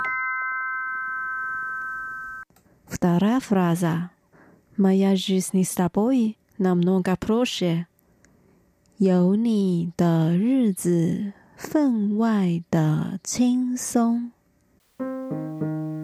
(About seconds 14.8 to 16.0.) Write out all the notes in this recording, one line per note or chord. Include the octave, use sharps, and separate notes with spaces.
C4
D#3
D#3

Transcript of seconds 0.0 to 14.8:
Вторая фраза. Моя жизнь с тобой намного проще. 有你的日子。分外的轻松